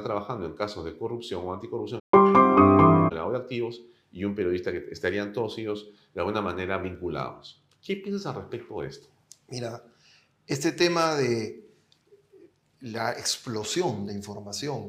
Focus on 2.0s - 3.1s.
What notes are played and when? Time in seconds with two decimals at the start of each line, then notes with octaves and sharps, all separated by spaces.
2.13 G3 C6 D6
2.35 C4 C6 D6
2.57 G2 C#6 D#6
2.79 E3 C6 D6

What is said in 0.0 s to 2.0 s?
trabajando en casos de corrupción o anticorrupción